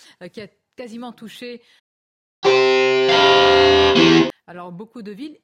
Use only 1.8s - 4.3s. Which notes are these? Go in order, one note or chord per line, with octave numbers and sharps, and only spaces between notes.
G4 C5
B4 F5
B3 E4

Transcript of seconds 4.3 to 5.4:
alors beaucoup de villes.